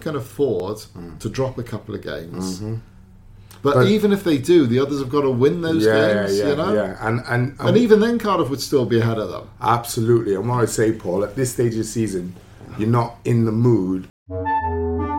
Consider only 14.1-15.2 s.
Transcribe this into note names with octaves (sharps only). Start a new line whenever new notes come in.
F#2
A5
E2
D4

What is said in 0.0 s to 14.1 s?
can afford to drop a couple of games, but, Mm-hmm. But- even if they do, the others have got to win those Yeah, games. yeah, you know, yeah, and and, and even then, Cardiff would still be ahead of them. Absolutely. And what I say, Paul, at this stage of the season, you're not in the mood